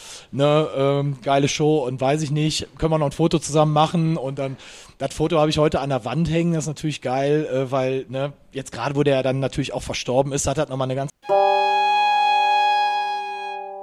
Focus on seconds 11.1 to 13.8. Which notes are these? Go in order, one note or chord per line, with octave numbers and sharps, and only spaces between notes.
G3 G#5